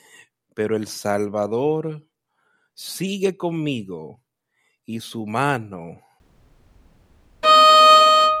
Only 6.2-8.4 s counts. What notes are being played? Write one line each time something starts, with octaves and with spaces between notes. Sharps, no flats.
D#5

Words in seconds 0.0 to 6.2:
pero el Salvador sigue conmigo y su mano